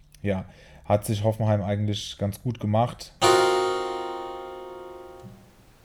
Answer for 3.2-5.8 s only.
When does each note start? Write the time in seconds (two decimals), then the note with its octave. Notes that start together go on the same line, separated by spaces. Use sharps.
3.22 C4 D#4 F4 F#4 A#4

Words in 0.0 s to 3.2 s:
ja, hat sich Hoffenheim eigentlich ganz gut gemacht.